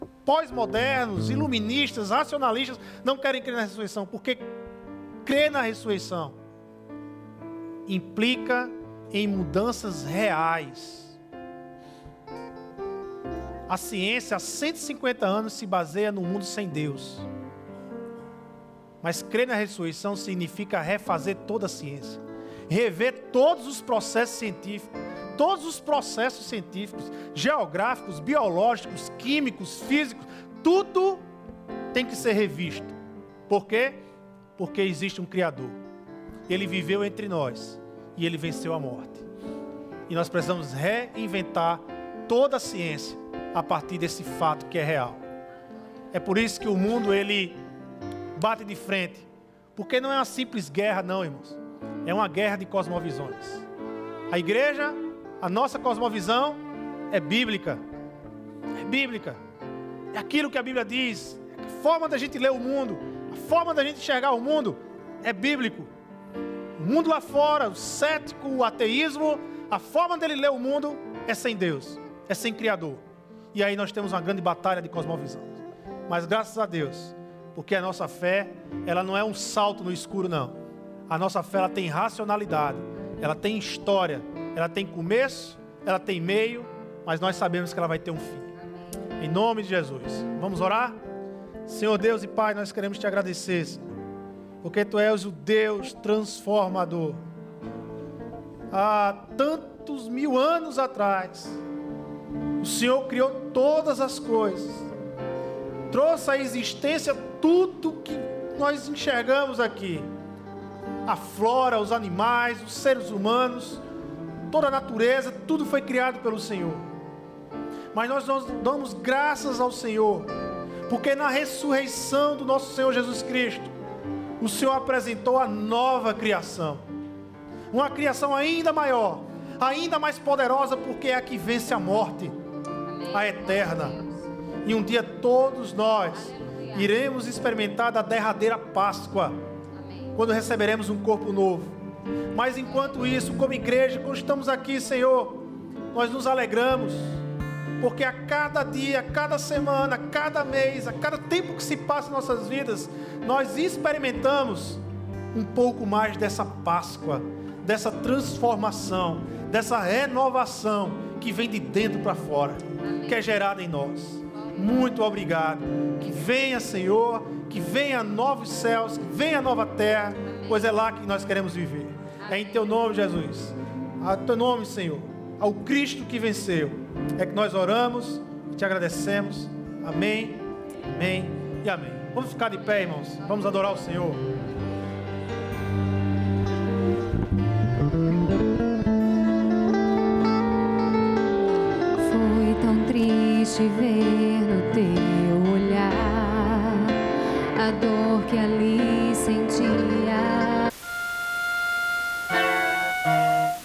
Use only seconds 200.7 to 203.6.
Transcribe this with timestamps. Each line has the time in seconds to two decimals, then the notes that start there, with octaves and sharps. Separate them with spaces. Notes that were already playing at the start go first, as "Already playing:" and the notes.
200.85 F5
202.30 F3 A3 E4 F#5
203.05 D#3 F5